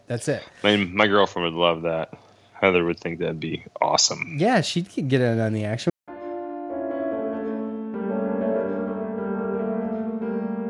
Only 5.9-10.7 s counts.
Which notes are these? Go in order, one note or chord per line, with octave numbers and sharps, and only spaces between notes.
D4 F4
C#4 E4
C#4 E4
A3 C#4
A3
G3 A#3
A3 C#4
A#3 D4
A3 C#4
G3 A#3
A#3
A3
G3 A#3
A3
G3 A#3
A#3
A3
A3
G3 A#3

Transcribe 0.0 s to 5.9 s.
That's it. I mean, my girlfriend would love that. Heather would think that'd be awesome. Yeah, she'd get in on the action.